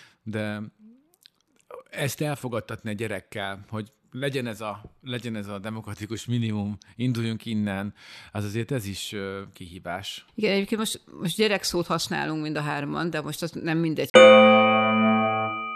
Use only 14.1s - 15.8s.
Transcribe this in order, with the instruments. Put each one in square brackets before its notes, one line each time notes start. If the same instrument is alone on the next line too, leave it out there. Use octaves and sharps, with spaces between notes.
[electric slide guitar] A2 [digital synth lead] A3 [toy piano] C5 [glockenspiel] D#6 D7 F#7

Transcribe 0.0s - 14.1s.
de ezt elfogadtatni a gyerekkel, hogy legyen ez a, legyen ez a demokratikus minimum, induljunk innen, az azért ez is kihívás. Igen, egyébként most, most gyerek szót használunk mind a hárman, de most az nem mindegy,